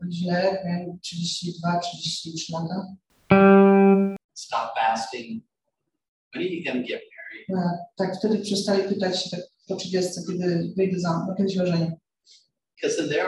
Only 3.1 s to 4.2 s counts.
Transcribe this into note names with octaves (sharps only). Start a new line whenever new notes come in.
G3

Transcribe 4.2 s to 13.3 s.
stopped fasting. When are you going to get married? tak wtedy przestali pytać się tak po 30, kiedy wyjdę za mąż, kiedy się ożenię. Because in their